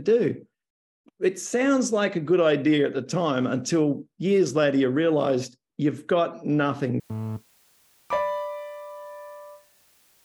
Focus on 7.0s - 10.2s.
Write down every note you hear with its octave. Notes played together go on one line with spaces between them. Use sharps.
A2
D5 B5 D6